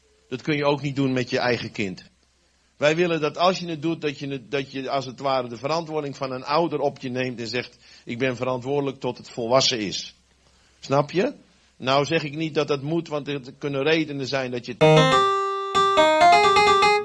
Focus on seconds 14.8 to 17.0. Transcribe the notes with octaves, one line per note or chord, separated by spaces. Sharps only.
D#3
C4
G4
G4
D#4
F4
G#4
G4
G#4
G4
G#4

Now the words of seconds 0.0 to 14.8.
Dat kun je ook niet doen met je eigen kind. Wij willen dat als je het doet, dat je, dat je als het ware de verantwoording van een ouder op je neemt en zegt, ik ben verantwoordelijk tot het volwassen is. Snap je? Nou zeg ik niet dat dat moet, want er kunnen redenen zijn dat je het